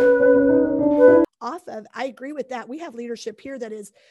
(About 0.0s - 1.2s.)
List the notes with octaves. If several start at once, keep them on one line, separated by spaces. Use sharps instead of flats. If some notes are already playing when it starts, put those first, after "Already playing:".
Already playing: C#4 B4
C#4
C#4
D#4
C#4
D4
B4
E4